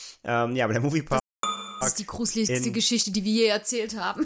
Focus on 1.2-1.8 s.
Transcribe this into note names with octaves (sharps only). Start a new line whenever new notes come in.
D#6